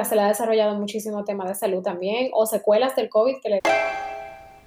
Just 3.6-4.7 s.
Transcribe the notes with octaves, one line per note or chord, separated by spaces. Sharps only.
G#4 E5 G5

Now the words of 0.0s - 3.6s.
Se le ha desarrollado muchísimo tema de salud también, o secuelas del COVID que le